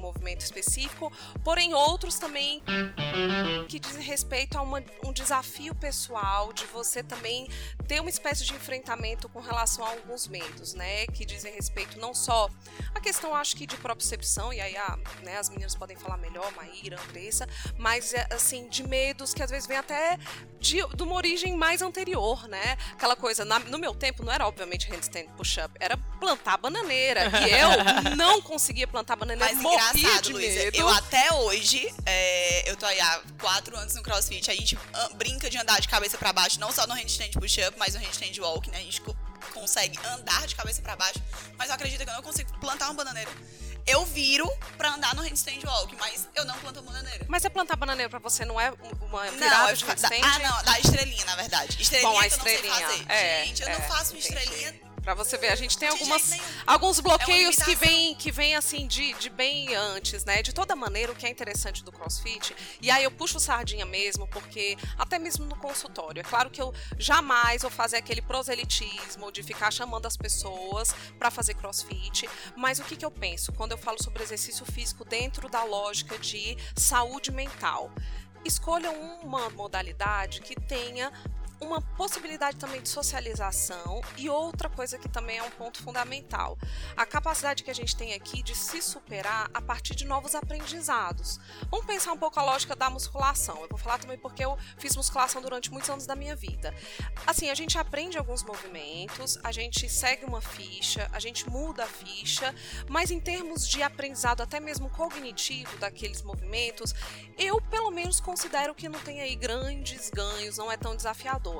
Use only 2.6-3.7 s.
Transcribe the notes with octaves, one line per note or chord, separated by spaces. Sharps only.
G3
D3
F#3
G3
E3